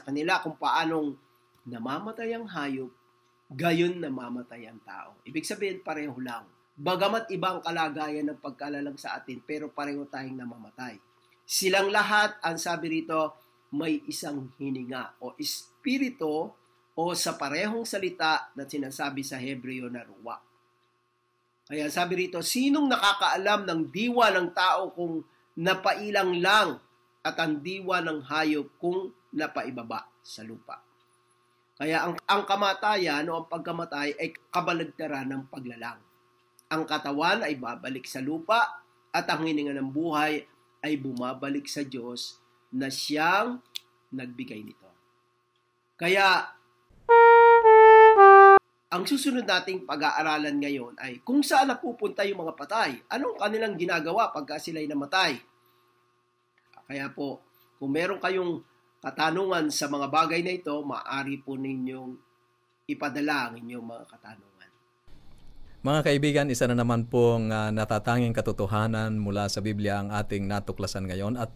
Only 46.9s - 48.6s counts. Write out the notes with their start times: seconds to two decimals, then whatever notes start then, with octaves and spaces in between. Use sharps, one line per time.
47.10 A#4
47.64 A4
48.17 G4